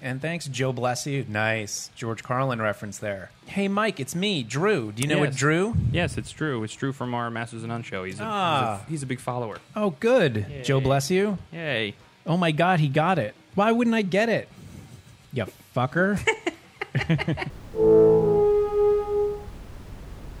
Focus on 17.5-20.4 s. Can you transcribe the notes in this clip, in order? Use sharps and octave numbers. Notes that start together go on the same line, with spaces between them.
A2 E3 A4
G#4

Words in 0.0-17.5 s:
and thanks, Joe Bless you. Nice George Carlin reference there. Hey, Mike, it's me, Drew. Do you know Yes. what Drew? Yes, it's Drew. It's Drew from our Masters and None show. He's a, Ah. he's, a, he's a big follower. Oh, good. Joe Bless you. Yay. Oh my God, he got it. Why wouldn't I get it? You fucker.